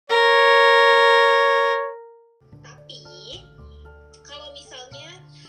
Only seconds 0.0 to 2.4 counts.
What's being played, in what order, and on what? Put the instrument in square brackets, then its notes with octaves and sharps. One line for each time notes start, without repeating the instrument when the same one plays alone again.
[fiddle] A#4 [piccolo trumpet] C#5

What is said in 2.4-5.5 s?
Tapi kalau misalnya